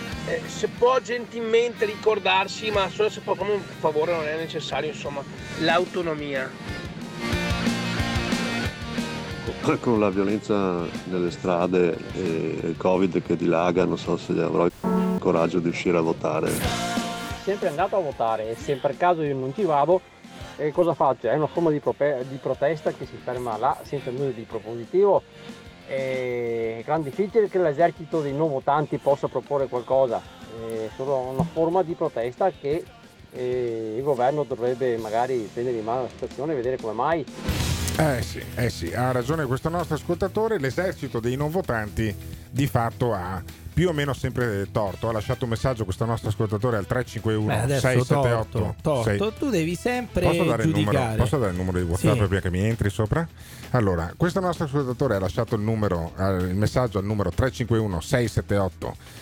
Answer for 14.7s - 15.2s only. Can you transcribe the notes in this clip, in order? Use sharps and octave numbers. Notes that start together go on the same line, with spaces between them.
F#3 A3